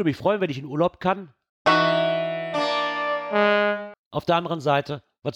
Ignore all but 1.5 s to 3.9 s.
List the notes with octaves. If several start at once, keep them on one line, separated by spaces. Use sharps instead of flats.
E3 D#4 F#4 E5
A#3 D4 D5
G#3